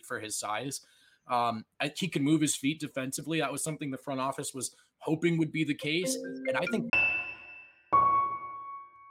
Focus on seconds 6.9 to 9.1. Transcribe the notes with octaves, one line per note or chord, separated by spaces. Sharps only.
E7
C#6